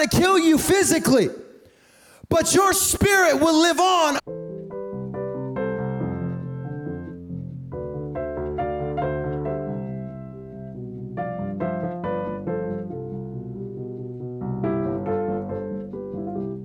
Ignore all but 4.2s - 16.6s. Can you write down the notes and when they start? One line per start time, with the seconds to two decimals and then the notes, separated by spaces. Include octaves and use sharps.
4.27 E3 A4 C5
4.48 G3
4.70 G3 B4 D5
4.92 C2
5.14 G3 B4 D5
5.35 C3
5.56 C2 A4 C5
5.78 C2
6.00 F2
6.21 F1
6.42 F1
6.65 D3
6.86 F2
7.07 F2
7.29 F1
7.51 F1
7.72 D2 B4 D5
7.94 D3
8.15 D2 C5 E5
8.37 D2
8.58 D2 D5 F5
8.80 D3
8.97 F5
9.01 D2 C5 E5
9.24 D3
9.45 G3 C5 E5
9.67 C2
9.88 C2
10.09 C2
10.32 G3
10.52 C2
10.74 B2
10.96 C2
11.17 F3 D5 F5
11.39 G2
11.60 F3 C5 E5
11.83 F3
12.03 G1 B4 D5
12.26 G1
12.47 F3 A4 C5
12.68 G2
12.90 C2 F4 A4
13.12 C2
13.33 B2
13.55 G3
13.77 B2
13.98 B2
14.20 B2
14.41 C2
14.63 G1 E4 G4
14.85 G1
15.06 G2 F4 A4
15.28 G1
15.49 G2 A4 C5
15.71 G1
15.93 G1 G4 B4
16.13 G1 E4
16.27 F4
16.35 C2 E4 G4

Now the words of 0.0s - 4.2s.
to kill you physically, but your spirit will live on